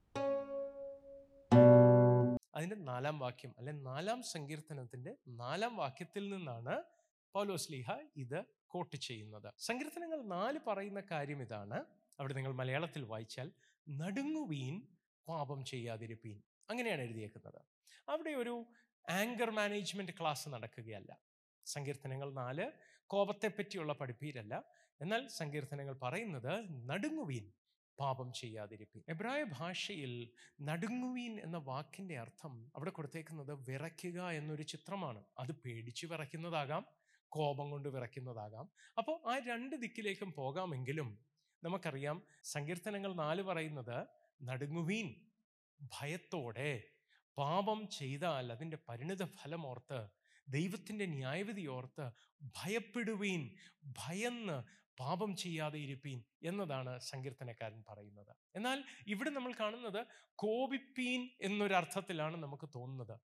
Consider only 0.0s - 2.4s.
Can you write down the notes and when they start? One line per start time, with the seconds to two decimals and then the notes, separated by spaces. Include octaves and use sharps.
0.16 C#4
1.52 B2 G3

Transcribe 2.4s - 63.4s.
അതിന്റെ നാലാം വാക്യം അല്ലെ നാലാം സങ്കീർത്തനത്തിന്റെ നാലാം വാക്യത്തിൽ നിന്നാണ് പൗലോസ് ലീഹ ഇത് കോട്ട് ചെയ്യുന്നത്. സങ്കീർത്തനങ്ങൾ നാല് പറയുന്ന കാര്യം ഇതാണ്. അവിടെ നിങ്ങൾ മലയാളത്തിൽ വായിച്ചാൽ നടുങ്ങുവീൻ പാപം ചെയ്യാതിരിപ്പീൻ അങ്ങനെയാണ് എഴുതിയേക്കുന്നത്. അവിടെ ഒരു ആങ്കർ മാനേജ്മെന്റ് ക്ലാസ് നടക്കുകയല്ല. സങ്കീർത്തനങ്ങൾ നാല് കോപത്തെപ്പറ്റിയുള്ള പഠിപ്പീരല്ല. എന്നാൽ സങ്കീർത്തനങ്ങൾ പറയുന്നത് നടുങ്ങുവീൻ പാപം ചെയ്യാതിരിപ്പീൻ. എബ്രായ ഭാഷയിൽ നടുങ്ങുവീൻ എന്ന വാക്കിന്റെ അർത്ഥം അവിടെ കൊടുത്തേക്കുന്നത് വിറയ്ക്കുക എന്നൊരു ചിത്രമാണ്. അത് പേടിച്ച് വിറയ്ക്കുന്നതാകാം കോപം കൊണ്ട് വിറയ്ക്കുന്നതാകാം. അപ്പോൾ ആ രണ്ട് ദിക്കിലേക്കും പോകാമെങ്കിലും നമുക്കറിയാം സങ്കീർത്തനങ്ങൾ നാല് പറയുന്നത് നടുങ്ങുവീൻ ഭയത്തോടെ പാപം ചെയ്താൽ അതിന്റെ പരിണിത ഓർത്ത് ദൈവത്തിന്റെ ന്യായവിധി ഓർത്ത് ഭയപ്പെടുവീൻ ഭയന്ന് പാപം ചെയ്യാതെ ഇരുപ്പീൻ എന്നതാണ് സങ്കീർത്തനക്കാരൻ പറയുന്നത്. എന്നാൽ ഇവിടെ നമ്മൾ കാണുന്നത് കോപിപ്പീൻ എന്നൊരർത്ഥത്തിലാണ് നമുക്ക് തോന്നുന്നത്.